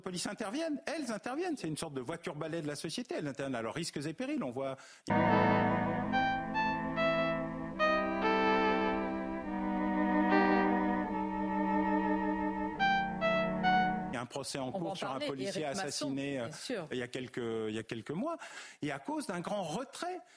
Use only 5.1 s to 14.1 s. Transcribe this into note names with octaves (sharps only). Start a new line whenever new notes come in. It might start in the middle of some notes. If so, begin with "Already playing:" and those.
Already playing: A2 E3 G3 B3 D#4
A4
E3 A3 C4 G5
A5
E5
G3 C4 E4 G4 D#5
A4
G3 B3 D#4
G4
G3 D#4 A4
D#3 F#3 A3 G5
E5
F#5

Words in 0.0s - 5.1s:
police interviennent, elles interviennent. C'est une sorte de voiture balai de la société. Elles interviennent à leurs risques et périls. On voit, il